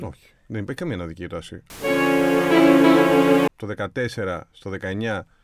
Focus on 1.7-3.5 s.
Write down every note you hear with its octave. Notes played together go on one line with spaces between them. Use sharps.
D3 F3 C#4 C#5
E4
E4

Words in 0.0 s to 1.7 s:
Όχι. Δεν υπάρχει καμία αναδική τάση.